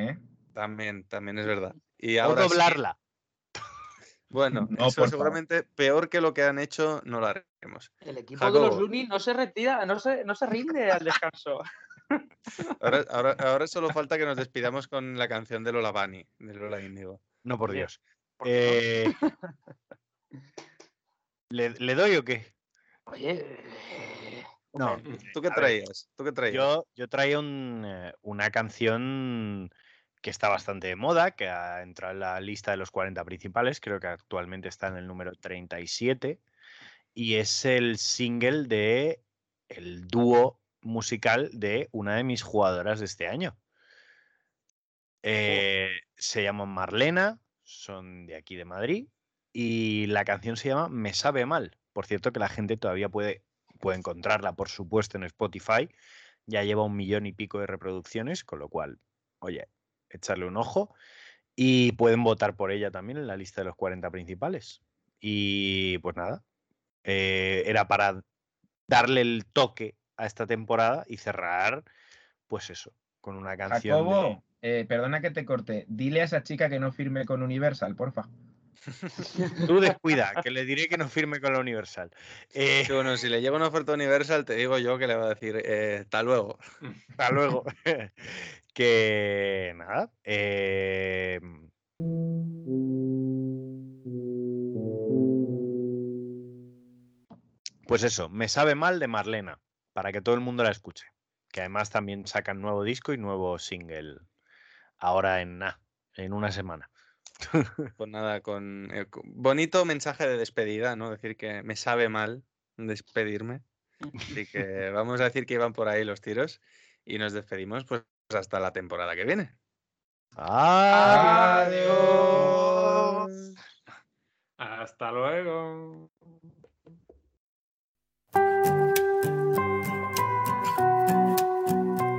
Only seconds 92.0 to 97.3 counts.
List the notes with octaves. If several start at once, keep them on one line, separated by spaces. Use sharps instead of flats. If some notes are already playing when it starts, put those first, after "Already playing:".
Already playing: E3
C3
B2
A2
C3
B2